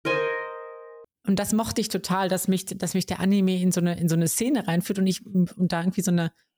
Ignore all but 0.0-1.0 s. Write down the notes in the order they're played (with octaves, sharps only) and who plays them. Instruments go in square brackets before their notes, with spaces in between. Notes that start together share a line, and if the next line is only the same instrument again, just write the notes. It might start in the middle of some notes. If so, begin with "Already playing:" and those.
[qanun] A#4 C5 D#5 G#5